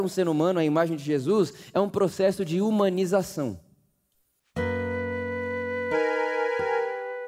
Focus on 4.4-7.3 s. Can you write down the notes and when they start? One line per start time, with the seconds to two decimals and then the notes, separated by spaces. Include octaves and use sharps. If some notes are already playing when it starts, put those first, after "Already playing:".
4.56 F#2 A#3 B4
5.91 D#4 A#4 G#5
6.59 G4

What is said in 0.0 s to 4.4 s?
um ser humano à imagem de Jesus, é um processo de humanização